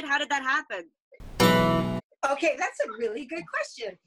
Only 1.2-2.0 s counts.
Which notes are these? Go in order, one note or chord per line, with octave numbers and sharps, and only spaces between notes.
B1 E3 G#3 D6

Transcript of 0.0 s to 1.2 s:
How did that happen?